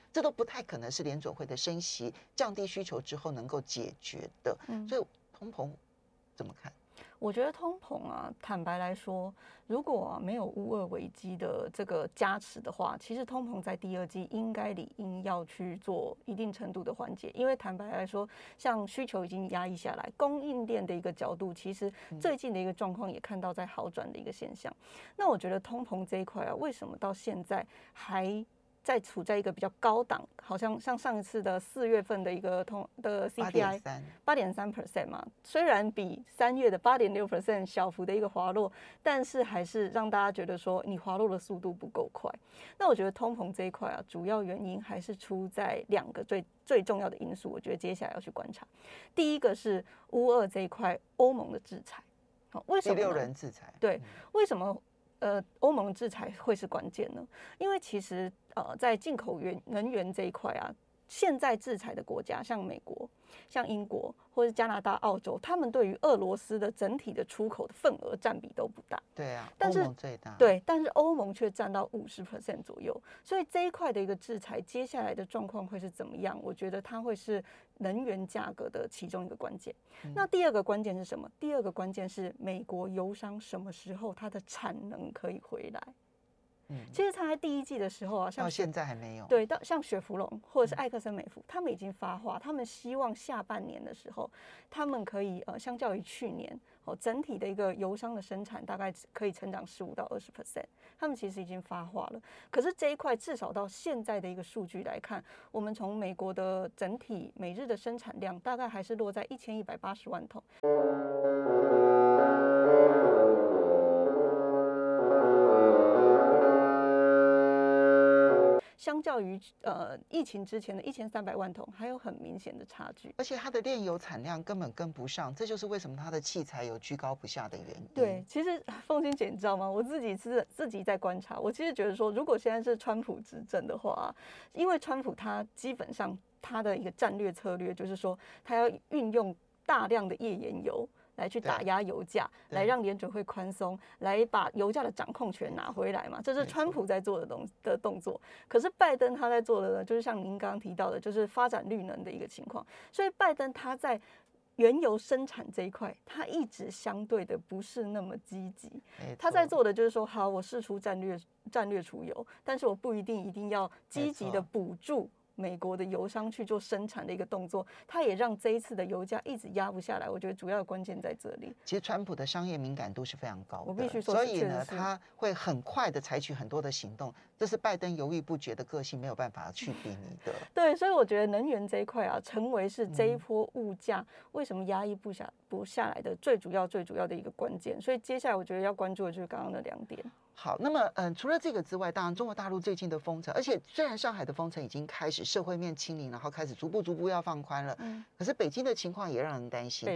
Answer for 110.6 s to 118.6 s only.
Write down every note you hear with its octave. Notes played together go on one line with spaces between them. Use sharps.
D3
C#3
C#3
B2
C#3
B2
C#3
D3
C#3
B2
A2
G#2
F#2
F2
C#3
D3
C#3
C#3
B2
C#3
B2
A2
G#2
B2
C#3
D3
C#3
B2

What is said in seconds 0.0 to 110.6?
这都不太可能是联准会的升息降低需求之后能够解决的。所以通膨怎么看？我觉得通膨啊，坦白来说，如果没有乌俄危机的这个加持的话，其实通膨在第二季应该理应要去做一定程度的缓解。因为坦白来说，像需求已经压抑下来，供应链的一个角度，其实最近的一个状况也看到在好转的一个现象。那我觉得通膨这一块啊，为什么到现在还？在处在一个比较高档，好像像上一次的四月份的一个通的 CPI 八点三 percent 嘛，虽然比三月的八点六 percent 小幅的一个滑落，但是还是让大家觉得说你滑落的速度不够快。那我觉得通膨这一块啊，主要原因还是出在两个最最重要的因素。我觉得接下来要去观察，第一个是乌二这一块欧盟的制裁，好，为什么第六人制裁？对，为什么？呃，欧盟制裁会是关键呢，因为其实呃，在进口原能源这一块啊，现在制裁的国家像美国。像英国或者加拿大、澳洲，他们对于俄罗斯的整体的出口的份额占比都不大。对啊，但是最大。对，但是欧盟却占到五十 percent 左右。所以这一块的一个制裁，接下来的状况会是怎么样？我觉得它会是能源价格的其中一个关键。那第二个关键是什么？第二个关键是美国油商什么时候它的产能可以回来？其实他在第一季的时候啊，像现在还没有。对，到像雪芙蓉或者是艾克森美孚，他们已经发话，他们希望下半年的时候，他们可以呃，相较于去年哦，整体的一个油商的生产大概可以成长十五到二十 percent，他们其实已经发话了。可是这一块至少到现在的一个数据来看，我们从美国的整体每日的生产量大概还是落在一千一百八十万桶，